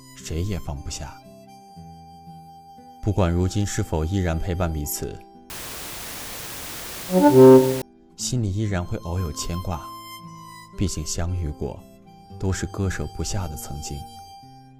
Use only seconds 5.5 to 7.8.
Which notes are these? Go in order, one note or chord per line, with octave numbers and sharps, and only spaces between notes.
F#3
D4
C3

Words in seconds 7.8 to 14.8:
心里依然会偶有牵挂。毕竟相遇过，都是割舍不下的曾经。